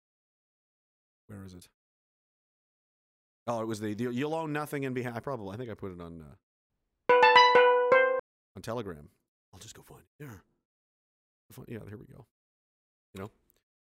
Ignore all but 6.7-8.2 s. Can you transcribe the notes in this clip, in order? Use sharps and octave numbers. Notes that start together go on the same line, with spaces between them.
B4
A5
B5
B4
C5